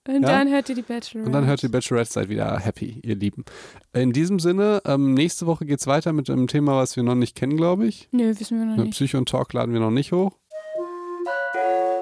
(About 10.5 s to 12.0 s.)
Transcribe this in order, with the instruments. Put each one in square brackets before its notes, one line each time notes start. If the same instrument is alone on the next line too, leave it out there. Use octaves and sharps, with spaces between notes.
[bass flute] D#5
F4
[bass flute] C#5 [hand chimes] F5 B5 F#6
[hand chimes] F4 A4 F#5 [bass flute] C#5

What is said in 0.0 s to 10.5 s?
und ja? dann hört ihr die Bachelor. Und dann hört ihr Bachelorette, seid wieder happy, ihr Lieben. In diesem Sinne, ähm, nächste Woche geht's weiter mit einem Thema, was wir noch nicht kennen, glaube ich. Nö, wissen wir noch nicht. Psycho und Talk laden wir noch nicht hoch.